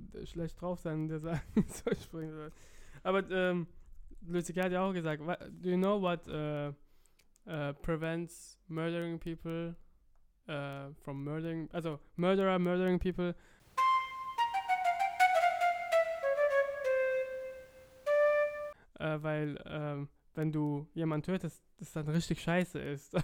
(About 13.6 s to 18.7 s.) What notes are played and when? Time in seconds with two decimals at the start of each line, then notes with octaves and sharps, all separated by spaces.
13.78 C6
14.38 A#5
14.54 G5
14.69 F#5
14.85 F5
15.00 G5
15.20 F#5
15.35 E5
15.41 F5
15.61 F5
15.92 E5
16.23 C#5
16.36 D5
16.50 C#5
16.84 C5
18.06 D5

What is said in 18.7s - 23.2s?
weil ähm, wenn du jemanden tötest, das dann richtig scheiße ist.